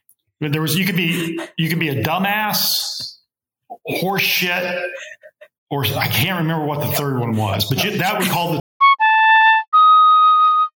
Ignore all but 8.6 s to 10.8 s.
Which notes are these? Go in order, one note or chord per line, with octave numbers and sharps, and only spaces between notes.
C#6
A5
D#6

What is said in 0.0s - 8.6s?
There was you could be you could be a dumbass, horse shit, or I can't remember what the third one was, but you, that we call the